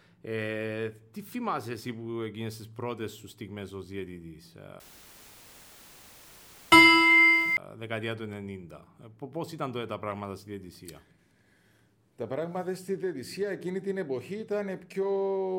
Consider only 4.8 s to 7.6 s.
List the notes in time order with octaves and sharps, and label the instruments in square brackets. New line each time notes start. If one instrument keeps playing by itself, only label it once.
[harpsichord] E4 [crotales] C7